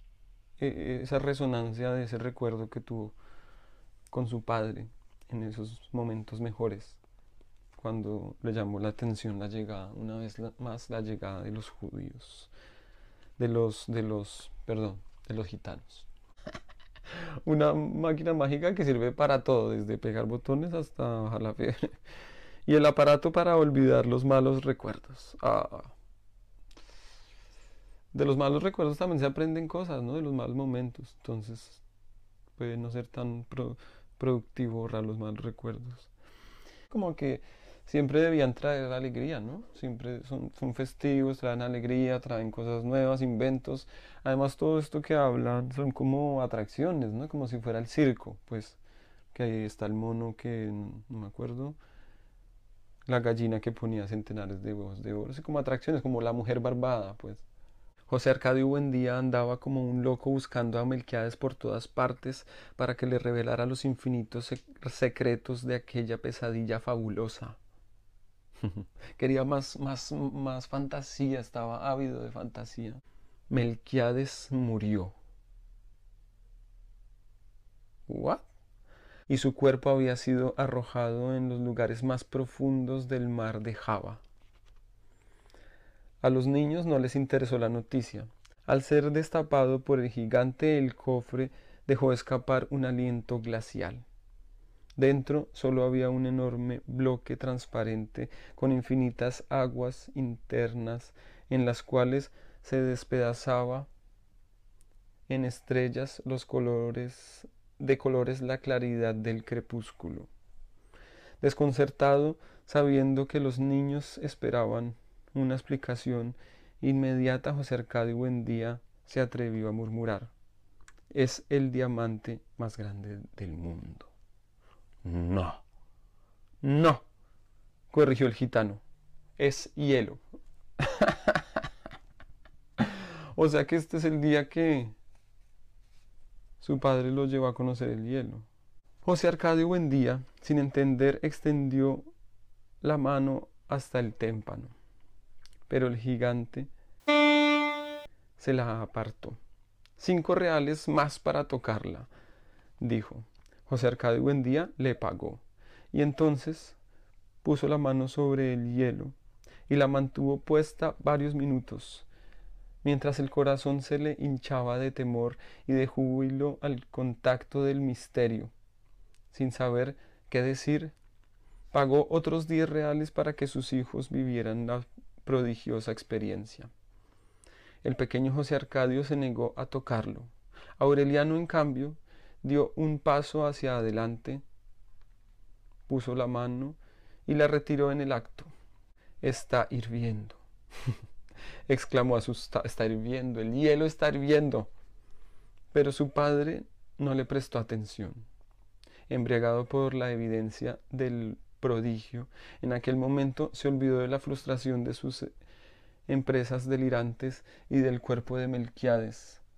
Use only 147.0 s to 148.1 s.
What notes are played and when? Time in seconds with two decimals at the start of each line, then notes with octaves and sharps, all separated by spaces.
147.08 D4